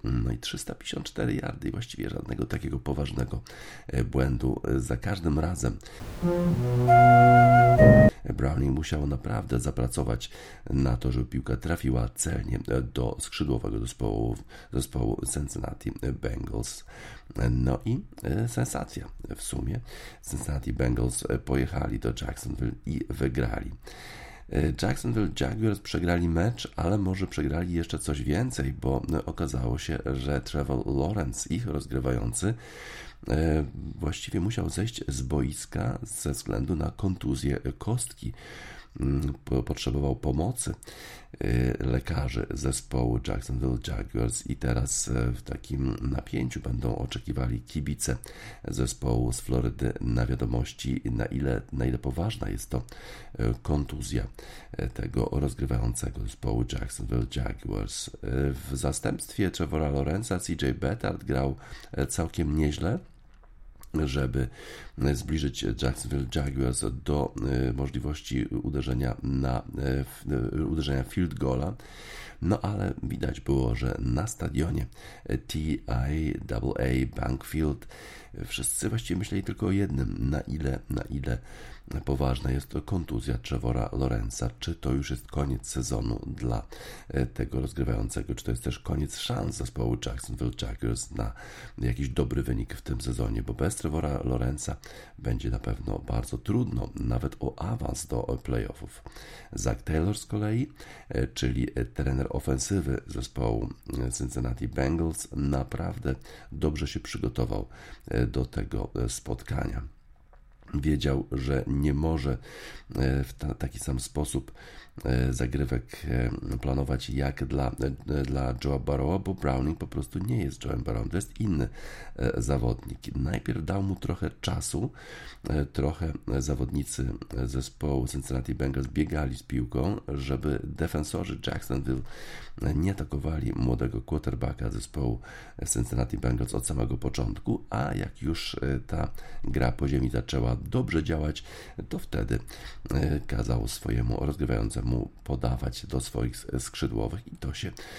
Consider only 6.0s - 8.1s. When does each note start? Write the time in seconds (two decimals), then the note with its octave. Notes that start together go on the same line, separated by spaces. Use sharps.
6.22 F3
6.55 B2
6.88 F5
7.77 G1 C#2 A#2 D#5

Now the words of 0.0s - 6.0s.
No i 354 yardy, właściwie żadnego takiego poważnego błędu. Za każdym razem